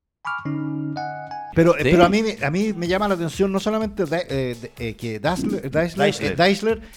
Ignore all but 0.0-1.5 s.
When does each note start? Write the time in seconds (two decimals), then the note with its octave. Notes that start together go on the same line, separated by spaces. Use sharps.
0.25 G#5 B5 C#6 D6 F6
0.45 D3 C#4 D#4
0.96 D#5 F#5 G#5
1.31 G#5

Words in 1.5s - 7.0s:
Pero, Sí. pero a mí me- a mí me llama la atención no solamente de- eh, de- eh, que eh,